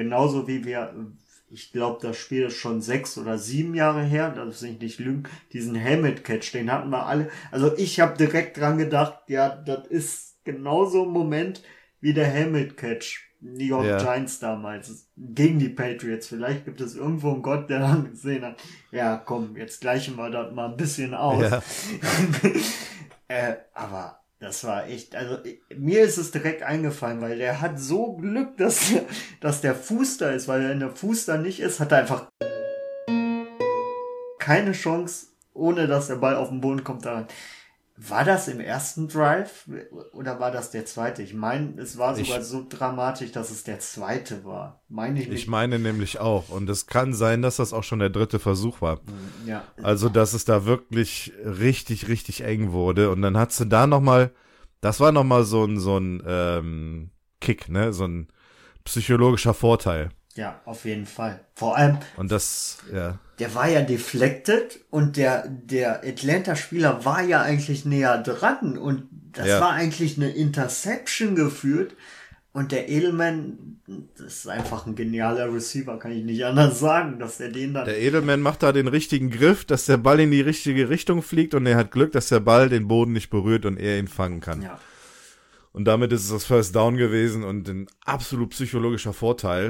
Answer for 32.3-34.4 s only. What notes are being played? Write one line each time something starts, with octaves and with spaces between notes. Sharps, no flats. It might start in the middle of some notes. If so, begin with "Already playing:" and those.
C#5
A#3
B4